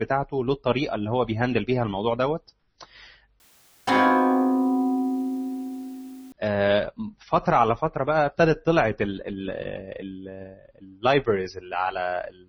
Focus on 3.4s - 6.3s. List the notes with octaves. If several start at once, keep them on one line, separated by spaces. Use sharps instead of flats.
B3 C4 D#4 F4 F#4 G#4